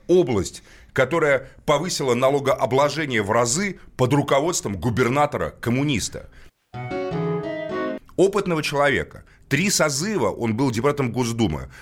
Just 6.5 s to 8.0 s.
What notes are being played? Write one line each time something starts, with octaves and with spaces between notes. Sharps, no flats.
B2 F#5
C#4 F#4
D3 E3 G#4
D#4 E5
A3 C4 D#4 F#4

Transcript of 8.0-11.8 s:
опытного человека. Три созыва он был депутатом Госдумы.